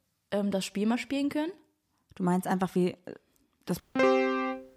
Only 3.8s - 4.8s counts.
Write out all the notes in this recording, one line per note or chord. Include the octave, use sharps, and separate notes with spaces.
C4 G4 C5